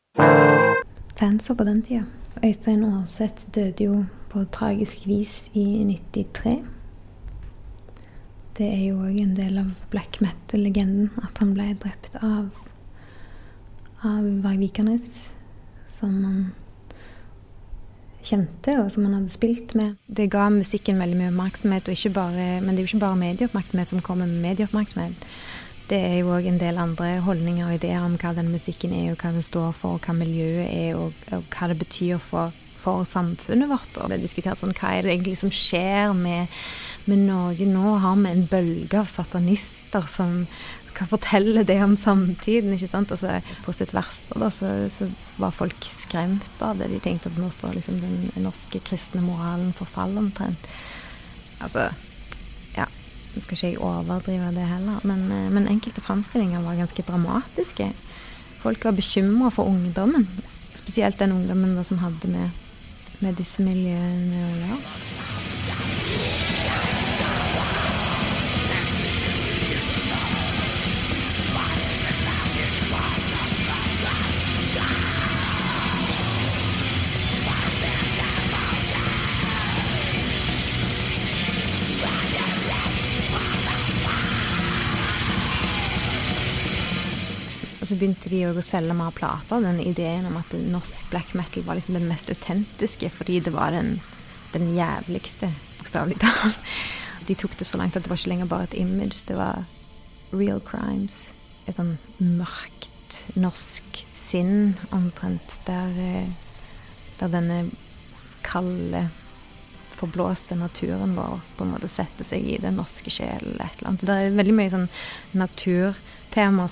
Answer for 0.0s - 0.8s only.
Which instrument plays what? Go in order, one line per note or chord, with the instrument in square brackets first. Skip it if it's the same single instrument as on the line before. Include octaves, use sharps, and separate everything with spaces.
[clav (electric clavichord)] A2 E3 [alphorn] D3 [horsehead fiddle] A#4 [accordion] C5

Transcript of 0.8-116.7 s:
fanser på den tida. Øystein Aarseth døde jo på tragisk vis i 93. Det er jo òg en del av black metal-legenden at han ble drept av av Varg som han kjente, og som han hadde spilt med. Det ga musikken veldig mye oppmerksomhet, bare, men det er jo ikke bare medieoppmerksomhet som kommer med medieoppmerksomhet det er jo òg en del andre holdninger og ideer om hva den musikken er, og hva den står for, og hva miljøet er, og, og hva det betyr for, for samfunnet vårt. Og det er diskutert sånn, hva er det egentlig som skjer med, med Norge nå? Har vi en bølge av satanister som kan fortelle det om samtiden? ikke sant? Altså, på sitt verste da, så, så, var folk skremt av det. De tenkte at nå står liksom den norske kristne moralen for fall omtrent. Altså nå skal ikke jeg overdrive det heller, men, eh, men enkelte framstillinger var ganske dramatiske. Folk var bekymra for ungdommen, spesielt den ungdommen da, som hadde med, med disse miljøene å gjøre. Så begynte de å selge mer plater. Den ideen om at norsk black metal var liksom den mest autentiske fordi det var den, den jævligste, bokstavelig talt. De tok det så langt at det var ikke lenger bare et image. Det var real crimes. Et sånn mørkt norsk sinn omtrent, der, eh, der denne kalde forblåste naturen vår på en måte setter seg i den norske sjel eller et eller annet. Det er veldig mye sånn natur temaer